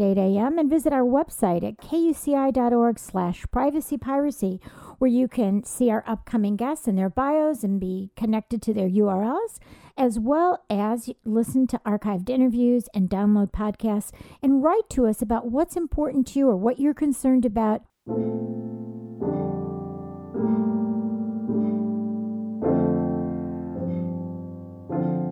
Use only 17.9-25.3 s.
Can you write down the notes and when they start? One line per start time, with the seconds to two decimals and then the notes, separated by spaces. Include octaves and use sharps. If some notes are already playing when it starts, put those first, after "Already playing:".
18.06 A#2 A3 C4 F4 A4
19.20 F2 D3 G3 D4
20.34 A2 G3 A#3
21.48 A2 G3 D4
22.62 F2 D3 A3 C4 F4
23.75 G2 F3 C4
24.89 D3 F3 C4 F4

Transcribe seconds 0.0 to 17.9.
8 a.m. and visit our website at kuci.org slash privacy piracy, where you can see our upcoming guests and their bios and be connected to their URLs, as well as listen to archived interviews and download podcasts and write to us about what's important to you or what you're concerned about